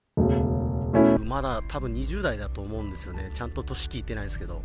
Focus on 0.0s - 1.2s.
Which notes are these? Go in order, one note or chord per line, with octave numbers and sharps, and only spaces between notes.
E1 D2 C#3
B2 A3 C#4 E4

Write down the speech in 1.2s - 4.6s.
まだ多分20代だと思うんですよね。ちゃんと年聞いてないですけど。